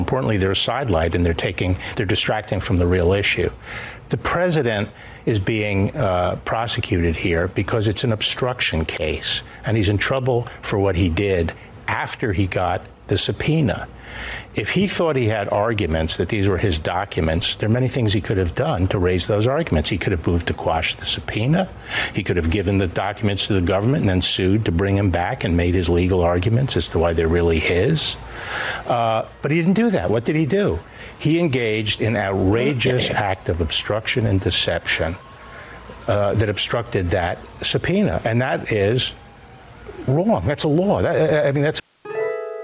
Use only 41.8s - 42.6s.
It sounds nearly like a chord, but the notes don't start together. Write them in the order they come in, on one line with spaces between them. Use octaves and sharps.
G#4 A4 E5 B4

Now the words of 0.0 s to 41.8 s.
importantly, they're sidelight and they're taking, they're distracting from the real issue. The president is being uh, prosecuted here because it's an obstruction case, and he's in trouble for what he did after he got the subpoena. If he thought he had arguments that these were his documents, there are many things he could have done to raise those arguments. He could have moved to quash the subpoena. He could have given the documents to the government and then sued to bring him back and made his legal arguments as to why they're really his. Uh, but he didn't do that. What did he do? He engaged in outrageous act of obstruction and deception uh, that obstructed that subpoena, and that is wrong. That's a law. That, I mean, that's